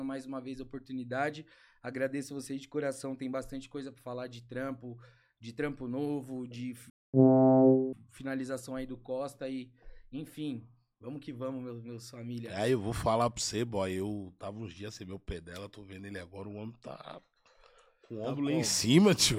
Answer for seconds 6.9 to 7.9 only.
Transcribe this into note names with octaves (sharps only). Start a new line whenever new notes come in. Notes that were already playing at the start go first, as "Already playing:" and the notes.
C3